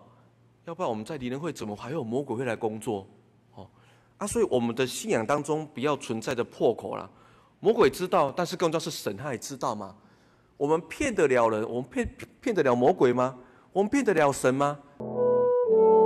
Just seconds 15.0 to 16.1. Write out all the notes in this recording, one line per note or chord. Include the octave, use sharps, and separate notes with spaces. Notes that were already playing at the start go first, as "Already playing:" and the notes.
Already playing: E2 B2 A3
B4
G2 F#3 A3 A4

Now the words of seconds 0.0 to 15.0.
要不然我们在灵人会怎么还有魔鬼会来工作？哦啊，所以我们的信仰当中不要存在着破口了。魔鬼知道，但是更重要是神他也知道吗？我们骗得了人？我们骗骗得了魔鬼吗？我们骗得了神吗？